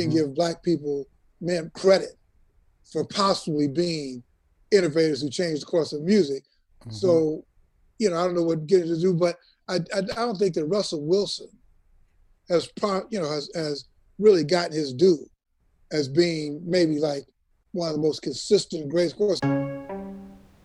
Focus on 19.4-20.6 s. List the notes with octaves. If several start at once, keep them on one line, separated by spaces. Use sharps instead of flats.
C#3 C#4 C#5
G3